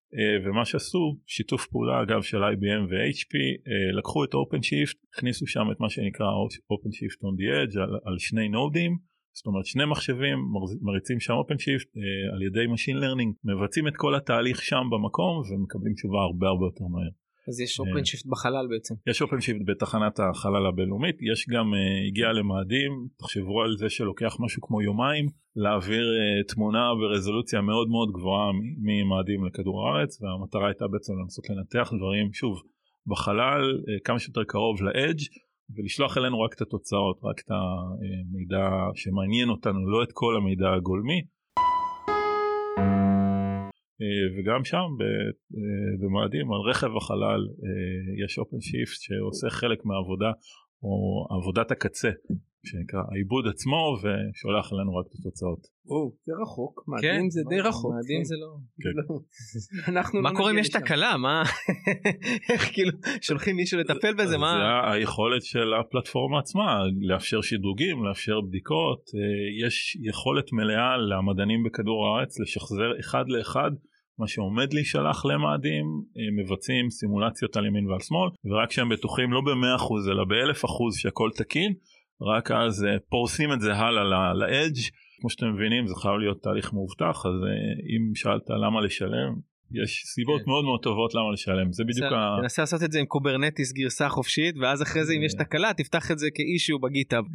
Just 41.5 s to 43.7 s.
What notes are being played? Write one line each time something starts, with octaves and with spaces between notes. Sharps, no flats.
B5
G#4
G2